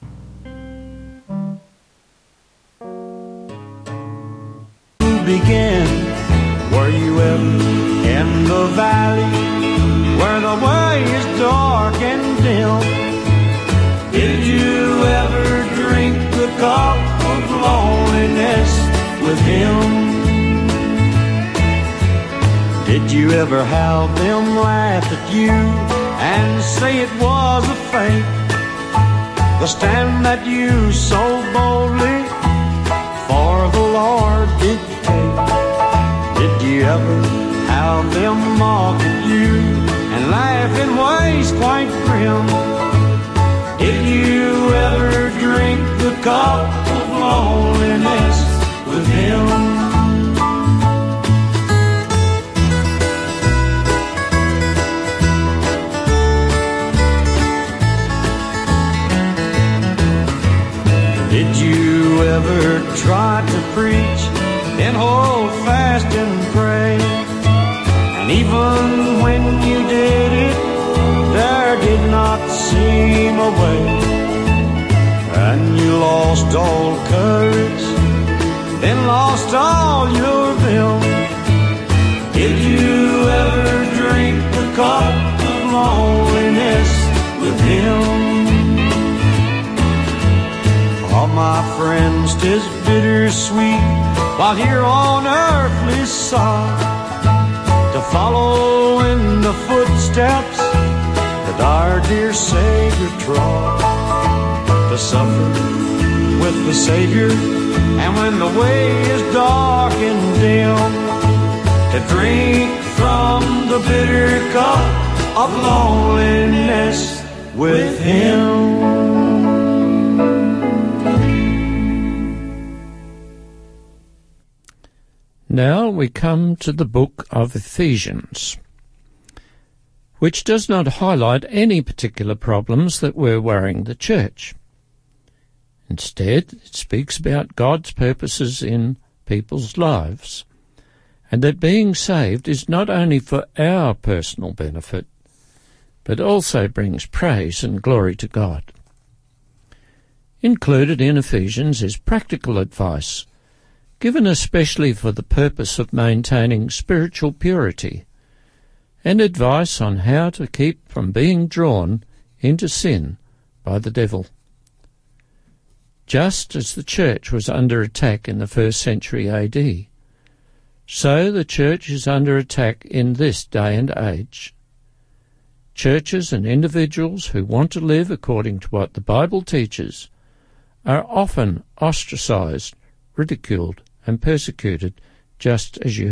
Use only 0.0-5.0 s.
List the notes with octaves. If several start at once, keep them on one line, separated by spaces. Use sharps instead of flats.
B1 G#2 D3
C4
D#3 E3 G3
F#3 A#3
G#2 C#3
A2 C#3 D4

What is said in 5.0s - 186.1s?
begin. Were you ever in the valley where the way is dark and dim? Did you ever drink the cup of loneliness with him? Did you ever have them laugh at you? and say it was a fate. The stand that you so boldly for the Lord did take. Did you ever have them mock at you laugh in ways quite grim? Did you ever drink the cup of loneliness with him? Did you ever try to preach and hold seem a way. And you lost all courage, then lost all your will. Did you ever drink the cup of loneliness with him? All my friends, tis bittersweet while here on earthly side to follow in the footsteps that our dear Savior trod, to suffer with the Savior, and when the way is dark and dim, to drink from the bitter cup of loneliness with Him. Now we come to the book of Ephesians, which does not highlight any particular problems that were worrying the church. Instead, it speaks about God's purposes in people's lives, and that being saved is not only for our personal benefit, but also brings praise and glory to God. Included in Ephesians is practical advice given especially for the purpose of maintaining spiritual purity, and advice on how to keep from being drawn into sin by the devil. Just as the church was under attack in the first century AD, so the church is under attack in this day and age. Churches and individuals who want to live according to what the Bible teaches are often ostracized, ridiculed, and persecuted, just as you